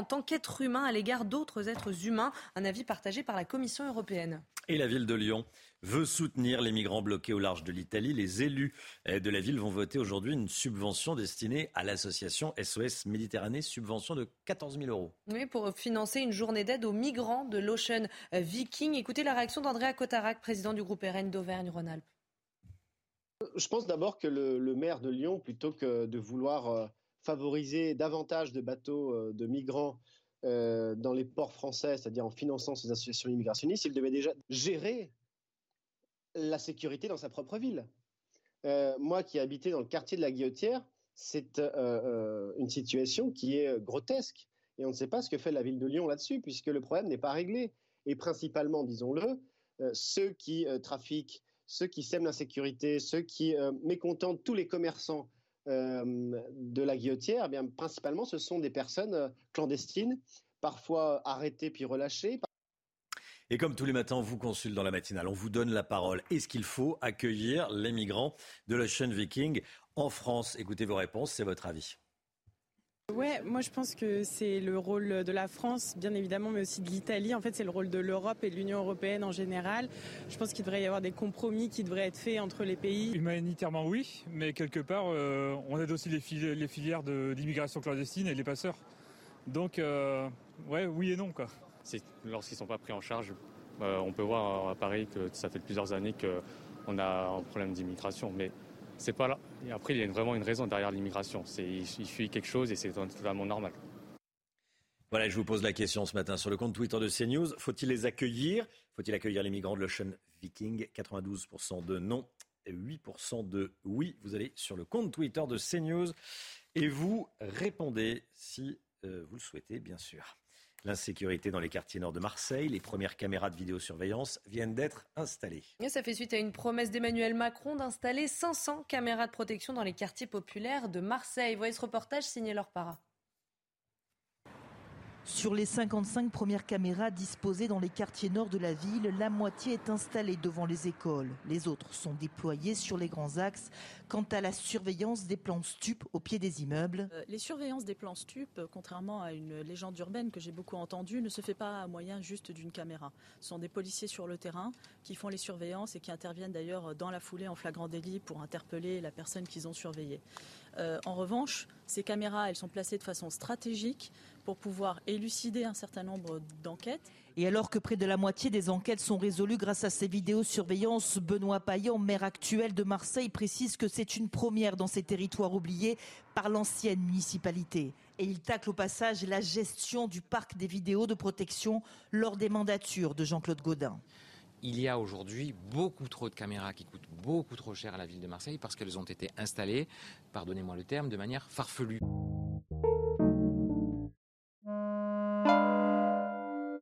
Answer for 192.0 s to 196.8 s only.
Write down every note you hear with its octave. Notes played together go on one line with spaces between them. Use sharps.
D#2 G#2 D#3
D#2
A4 A#4
D#2 C#3 F#3 G3 A3 D#4
A1 D4
G#3
D4 B4 F5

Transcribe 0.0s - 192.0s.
tant qu'être humain à l'égard d'autres êtres humains. Un avis partagé par la Commission européenne. Et la ville de Lyon veut soutenir les migrants bloqués au large de l'Italie. Les élus de la ville vont voter aujourd'hui une subvention destinée à l'association SOS Méditerranée, subvention de 14 000 euros. Oui, pour financer une journée d'aide aux migrants de l'Ocean Viking. Écoutez la réaction d'Andrea Cotarac, président du groupe RN d'Auvergne-Rhône-Alpes. Je pense d'abord que le, maire de Lyon, plutôt que de vouloir euh, favoriser davantage de bateaux euh, de migrants euh, dans les ports français, c'est-à-dire en finançant ces associations immigrationnistes, il devait déjà gérer la sécurité dans sa propre ville. Moi qui ai habité dans le quartier de la Guillotière, c'est une situation qui est grotesque. Et on ne sait pas ce que fait la ville de Lyon là-dessus, puisque le problème n'est pas réglé. Et principalement, disons-le, ceux qui trafiquent, ceux qui sèment l'insécurité, ceux qui mécontentent tous les commerçants euh, de la guillotière, eh bien, principalement, ce sont des personnes euh, clandestines, parfois arrêtées puis relâchées. Et comme tous les matins, on vous consulte dans la matinale, on vous donne la parole. Est-ce qu'il faut accueillir les migrants de l'Ocean Viking en France Écoutez vos réponses, c'est votre avis. Ouais, moi je pense que c'est le rôle de la France, bien évidemment, mais aussi de l'Italie. En fait, c'est le rôle de l'Europe et de l'Union européenne en général. Je pense qu'il devrait y avoir des compromis qui devraient être faits entre les pays. Humanitairement, oui, mais quelque part, euh, on aide aussi les, filières d'immigration clandestine et les passeurs. Donc, euh, ouais, oui et non, quoi. Lorsqu'ils ne sont pas pris en charge, euh, on peut voir à Paris que ça fait plusieurs années qu'on a un problème d'immigration, mais c'est pas là. Après, il y a vraiment une raison derrière l'immigration. Il, fuit quelque chose et c'est totalement normal. Voilà, je vous pose la question ce matin sur le compte Twitter de CNews. Faut-il les accueillir? Faut-il accueillir les migrants de l'Ocean Viking? 92% de non, et 8% de oui. Vous allez sur le compte Twitter de CNews et vous répondez si euh, vous le souhaitez, bien sûr l'insécurité dans les quartiers nord de Marseille. Les premières caméras de vidéosurveillance viennent d'être installées. Ça fait suite à une promesse d'Emmanuel Macron d'installer 500 caméras de protection dans les quartiers populaires de Marseille. Voyez ce reportage signé Laure Para. Sur les 55 premières caméras disposées dans les quartiers nord de la ville, la moitié est installée devant les écoles. Les autres sont déployées sur les grands axes. Quant à la surveillance des plans stupes au pied des immeubles. Euh, les surveillances des plans stupes, contrairement à une légende urbaine que j'ai beaucoup entendue, ne se fait pas à moyen juste d'une caméra. Ce sont des policiers sur le terrain qui font les surveillances et qui interviennent d'ailleurs dans la foulée en flagrant délit pour interpeller la personne qu'ils ont surveillée. Euh, en revanche, ces caméras, sont placées de façon stratégique pour pouvoir élucider un certain nombre d'enquêtes. Et alors que près de la moitié des enquêtes sont résolues grâce à ces vidéosurveillances, Benoît Payan, maire actuel de Marseille, précise que c'est une première dans ces territoires oubliés par l'ancienne municipalité. Et il tacle au passage la gestion du parc des vidéos de protection lors des mandatures de Jean-Claude Gaudin il y a aujourd'hui beaucoup trop de caméras qui coûtent beaucoup trop cher à la ville de Marseille parce qu'elles ont été installées, pardonnez-moi le terme, de manière farfelue.